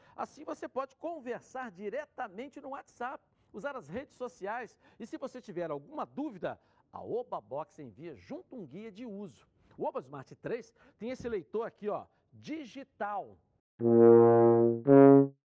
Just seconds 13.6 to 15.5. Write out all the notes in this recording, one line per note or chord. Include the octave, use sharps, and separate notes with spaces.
A#2
C#3